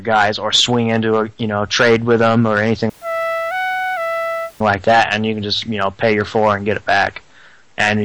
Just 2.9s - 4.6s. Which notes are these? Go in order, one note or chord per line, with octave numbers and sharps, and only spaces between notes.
E5
F#5
E5